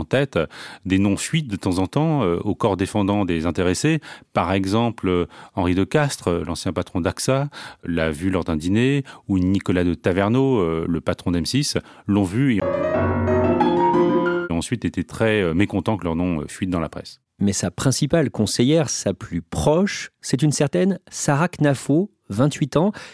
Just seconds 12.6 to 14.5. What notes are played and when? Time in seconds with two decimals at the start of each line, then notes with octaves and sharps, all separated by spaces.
12.62 F2 C#5
12.73 D5
12.78 D3
12.83 D#5
12.94 F#1 E5
13.10 F#1
13.27 E1 D#5
13.44 F3 E5
13.60 F3 G#5
13.76 D3 A#5
13.93 F3 B5
14.09 F3
14.26 F6